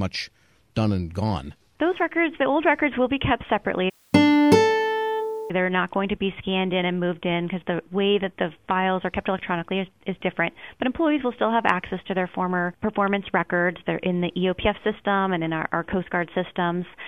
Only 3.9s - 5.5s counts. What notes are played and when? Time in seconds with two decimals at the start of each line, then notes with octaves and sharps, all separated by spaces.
4.14 D4
4.52 A4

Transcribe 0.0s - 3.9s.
much done and gone? Those records, the old records, will be kept separately.